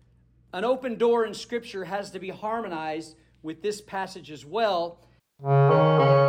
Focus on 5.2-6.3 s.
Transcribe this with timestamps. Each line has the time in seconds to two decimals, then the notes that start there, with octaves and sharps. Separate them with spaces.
5.42 C#3
5.70 D#3 C#4
5.99 C#3 C#4